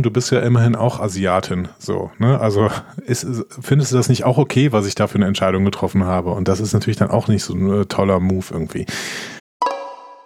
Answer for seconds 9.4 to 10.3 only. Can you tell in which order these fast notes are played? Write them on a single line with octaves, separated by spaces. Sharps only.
B5 C#5 G5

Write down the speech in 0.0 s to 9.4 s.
du bist ja immerhin auch Asiatin. So, ne? Also ist, findest du das nicht auch okay, was ich da für eine Entscheidung getroffen habe? Und das ist natürlich dann auch nicht so ein äh, toller Move irgendwie